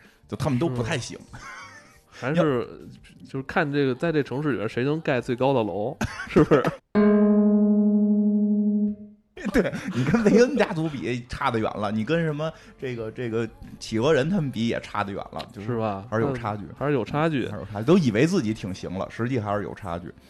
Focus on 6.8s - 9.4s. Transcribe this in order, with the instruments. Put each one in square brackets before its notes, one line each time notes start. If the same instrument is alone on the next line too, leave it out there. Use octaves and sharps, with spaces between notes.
[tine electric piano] G#3 A3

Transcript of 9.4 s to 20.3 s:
对你跟雷恩家族比差得远了，你跟什么这个这个企鹅人他们比也差得远了，就是是吧？还是有差距，还是有差距还。是有差距，都以为自己挺行了，实际还是有差距。